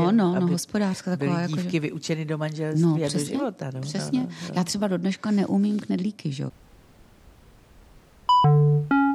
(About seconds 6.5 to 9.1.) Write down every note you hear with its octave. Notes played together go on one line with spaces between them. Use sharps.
B5
D3
C#4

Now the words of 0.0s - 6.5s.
no, no, Aby hospodářská taková, Byly jako, dívky že- vyučeny do manželství No, a do přesně, života. No, přesně. No, no. Já třeba do dneška neumím knedlíky, že jo?